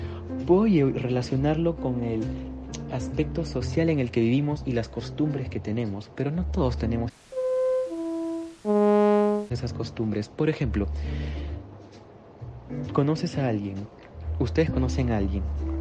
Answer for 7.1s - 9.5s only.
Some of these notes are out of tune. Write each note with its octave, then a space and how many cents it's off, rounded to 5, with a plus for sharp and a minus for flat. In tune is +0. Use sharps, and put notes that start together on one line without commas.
C5 -30
E4 +0
G#3 +0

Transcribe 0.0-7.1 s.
Voy a relacionarlo con el aspecto social en el que vivimos y las costumbres que tenemos, pero no todos tenemos